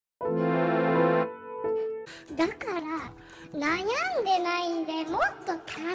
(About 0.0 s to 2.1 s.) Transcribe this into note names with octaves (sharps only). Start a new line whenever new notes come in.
B4
E3 A3 C4 F4 A4
A4
B4
A4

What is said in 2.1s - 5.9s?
だから悩んでないでもっと楽